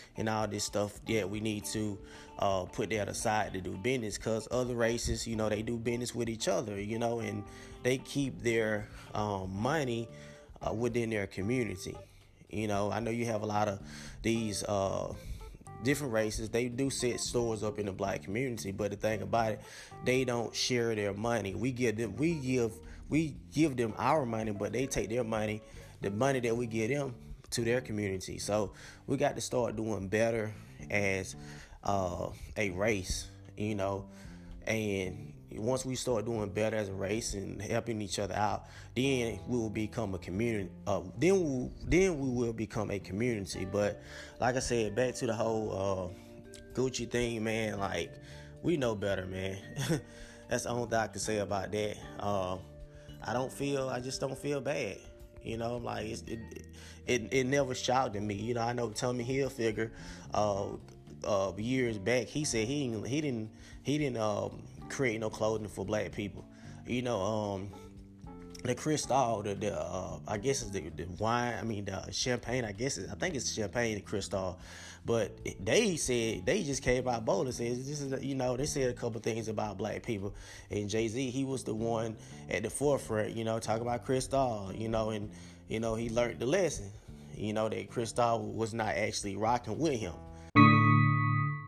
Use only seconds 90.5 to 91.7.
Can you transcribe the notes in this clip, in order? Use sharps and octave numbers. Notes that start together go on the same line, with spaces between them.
A2 D3 C#6 D#6 B6